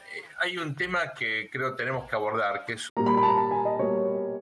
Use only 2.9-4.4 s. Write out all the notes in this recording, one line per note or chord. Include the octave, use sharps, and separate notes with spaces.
A#2 G3 A#3 A#5
B5
B5
A5
A#5
A5
G#5
D#5
B2 G3 A#3 C#5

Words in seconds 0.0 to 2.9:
eh, hay un tema que creo tenemos que abordar, que es